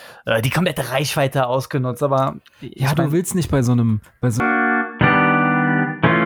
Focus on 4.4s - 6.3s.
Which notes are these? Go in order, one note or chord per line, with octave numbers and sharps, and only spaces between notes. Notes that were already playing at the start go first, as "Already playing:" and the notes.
Already playing: A#3 D4 F#4
D#3 G3 B3 D4 G4
E3 A3 C#4 F4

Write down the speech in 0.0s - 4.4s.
Äh, die komplette Reichweite ausgenutzt, aber ja, du willst nicht bei so einem bei so